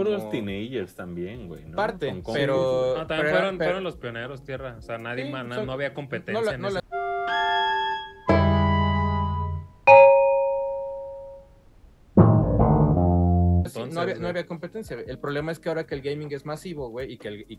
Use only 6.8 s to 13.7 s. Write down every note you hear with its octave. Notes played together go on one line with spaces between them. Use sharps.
G4 F5
A5 G#6
F2 D3 G3 G#3 E4 B5
C#5 G#5 A#5 D#7
A2 D#3 F3 G#3
A#1 G2
G#1 D2 D3 D#3
F2